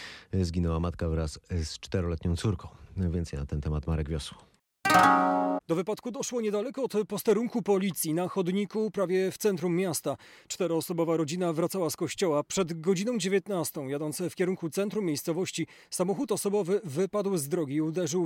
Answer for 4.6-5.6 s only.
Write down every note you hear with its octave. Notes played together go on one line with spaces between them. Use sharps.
F#3 G#3 C#4 D#4 G4